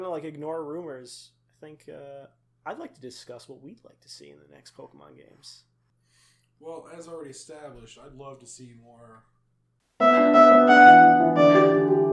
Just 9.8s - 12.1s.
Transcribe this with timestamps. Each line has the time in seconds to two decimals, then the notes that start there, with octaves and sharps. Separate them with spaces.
10.00 B3 E5
10.17 D4
10.34 B3 E5
10.51 B3
10.68 D4 F#5
10.85 E3
11.03 E3
11.20 E3
11.37 D3 D5
11.54 G4
11.72 D3
11.88 G4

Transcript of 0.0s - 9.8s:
gonna like ignore rumors. I think uh, I'd like to discuss what we'd like to see in the next Pokemon games. Well, as already established, I'd love to see more,